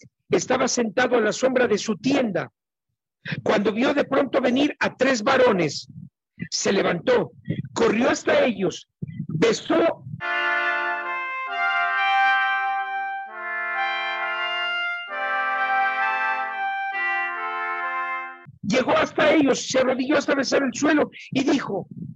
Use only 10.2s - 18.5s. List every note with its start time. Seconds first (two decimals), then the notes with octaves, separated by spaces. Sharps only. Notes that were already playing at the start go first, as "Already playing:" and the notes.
Already playing: A3 D4 F4 F5
10.58 A5
11.03 C5
11.48 C4 G4 F5
11.93 G5
12.39 G5
12.83 G5
13.29 A3 F4
13.75 G5
14.20 F5
15.10 A3 C4 G4 D5
15.55 G5
16.01 A5
16.47 G5
16.91 C4 F4 G4
17.36 A4
17.82 C5